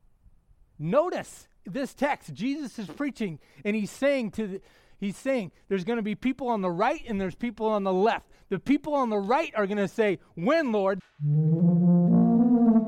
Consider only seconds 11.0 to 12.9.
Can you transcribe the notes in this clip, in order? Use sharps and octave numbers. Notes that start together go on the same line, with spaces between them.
D3
D#3
E3
F#3
F3
F3
A#3
B3
A#3
A3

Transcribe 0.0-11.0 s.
Notice this text, Jesus is preaching, and he's saying to the, he's saying there's going to be people on the right and there's people on the left. The people on the right are going to say, When, Lord?